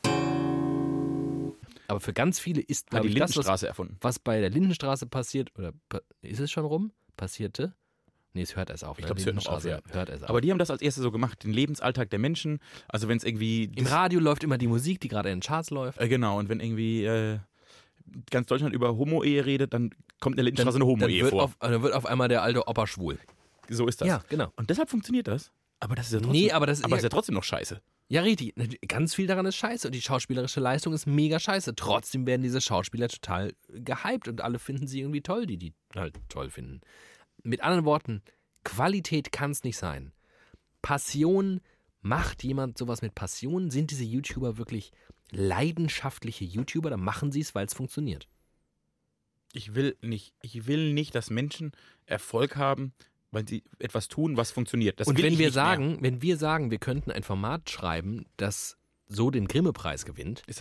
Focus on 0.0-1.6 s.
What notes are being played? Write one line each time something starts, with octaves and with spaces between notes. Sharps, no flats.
E2 C#3 F#4 C5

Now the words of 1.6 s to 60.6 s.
Aber für ganz viele ist, Hat die ich, das, was, Lindenstraße erfunden. was bei der Lindenstraße passiert, oder ist es schon rum? Passierte? Nee, es hört erst auf. Ich ne? glaube, es hört noch auf, Lindenstraße ja. hört erst auf. Aber die haben das als erste so gemacht, den Lebensalltag der Menschen. Also wenn es irgendwie... Im Radio läuft immer die Musik, die gerade in den Charts läuft. Äh, genau, und wenn irgendwie äh, ganz Deutschland über Homo-Ehe redet, dann kommt in der Lindenstraße eine Homo-Ehe vor. auf, dann wird auf einmal der alte Opa schwul. so ist das. Ja, genau. Und deshalb funktioniert das. Aber das ist ja trotzdem, Nee, aber das ist aber ja- ist ja trotzdem noch scheiße. Ja, richtig. Ganz viel daran ist scheiße und die schauspielerische Leistung ist mega scheiße. Trotzdem werden diese Schauspieler total gehypt und alle finden sie irgendwie toll, die die halt toll finden. Mit anderen Worten, Qualität kann es nicht sein. Passion, macht jemand sowas mit Passion? Sind diese YouTuber wirklich leidenschaftliche YouTuber? Dann machen sie es, weil es funktioniert. Ich will nicht, ich will nicht, dass Menschen Erfolg haben, weil sie etwas tun, was funktioniert. Das und wenn wir nicht mehr. sagen, wenn wir sagen, wir könnten ein Format schreiben, das so den Grimme-Preis gewinnt, ist